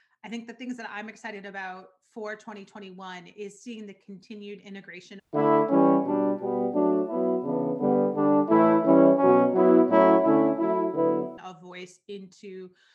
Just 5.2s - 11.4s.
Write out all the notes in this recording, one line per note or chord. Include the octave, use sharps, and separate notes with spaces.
D3 A3 E4
E3 G3 C#4
B2 G3 D4
B2 G3 B3
F#3 A3 D4
F#3 B3 E4
C#3 E3 B3 D4
D3 G3 B3
D3 G3 D4
A2 E3 A3 E4
E3 G3 C#4 E4
B2 F#3 C#4
F#3 B3 E4
A2 F#3 A3 C#4 E4
D3 A3 C#4 E4
F#3 A3 E4
D3 F#3 B3 E4